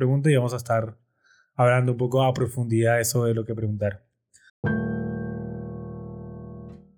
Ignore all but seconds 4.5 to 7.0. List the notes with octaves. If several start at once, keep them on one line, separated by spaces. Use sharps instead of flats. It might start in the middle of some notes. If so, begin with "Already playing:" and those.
D#1 A3 G6